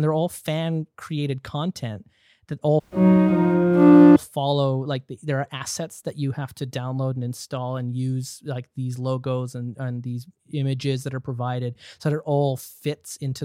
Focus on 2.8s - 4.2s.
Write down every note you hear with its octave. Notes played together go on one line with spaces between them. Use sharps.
F#3 D#4
F3
D4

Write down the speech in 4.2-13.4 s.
follow like the, there are assets that you have to download and install and use like these logos and and these images that are provided so that it all fits into